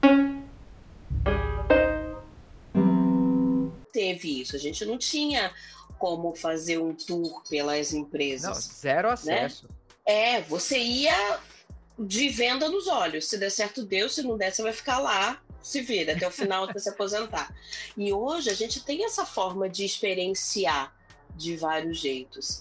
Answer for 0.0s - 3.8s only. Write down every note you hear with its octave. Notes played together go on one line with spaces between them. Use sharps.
C#4
G#1 C#2
G3 G#4
D#4 C5 D#5
E3 F#3 G3 B3 C4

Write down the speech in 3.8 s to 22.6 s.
teve isso, a gente não tinha como fazer um tour pelas empresas. Não, zero né? acesso. Né? É, você ia de venda nos olhos. Se der certo, deu. Se não der, você vai ficar lá, se vira até o final até se aposentar. E hoje a gente tem essa forma de experienciar de vários jeitos,